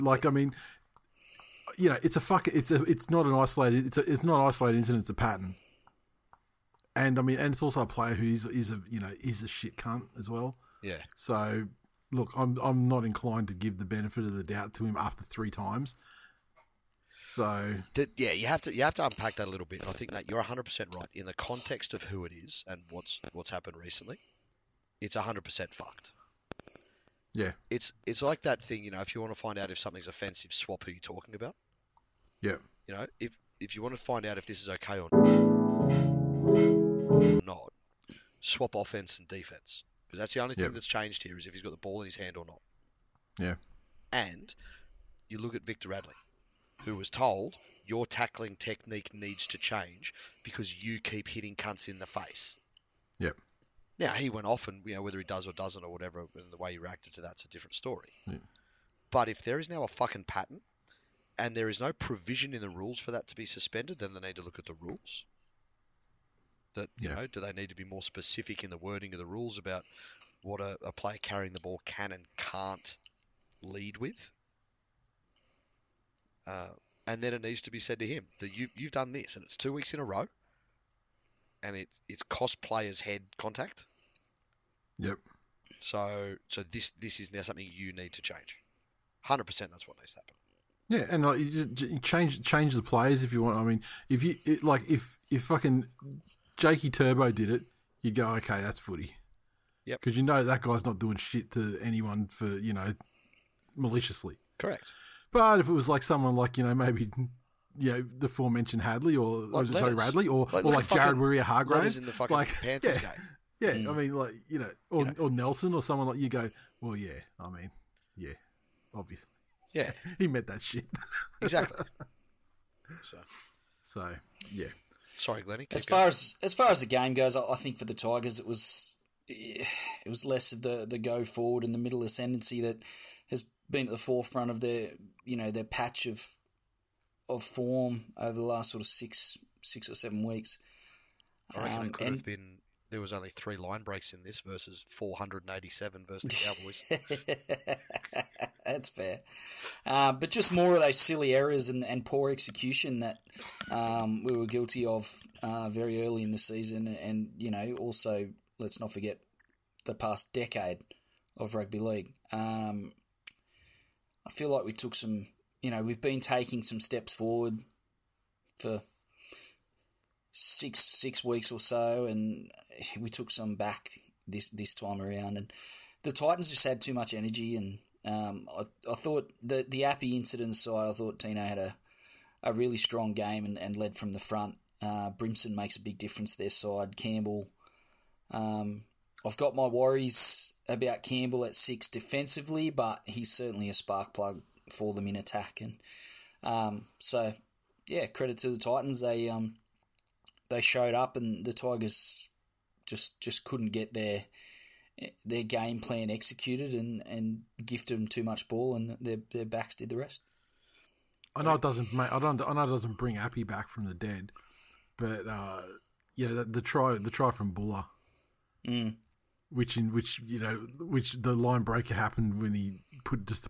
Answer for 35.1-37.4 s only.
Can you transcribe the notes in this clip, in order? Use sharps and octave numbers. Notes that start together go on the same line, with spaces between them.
A2 E3 B3 D4 G#4
E2 C#3 E3 G#3
E3 G#3 C#4 E4 G#4
E2 D3 G#3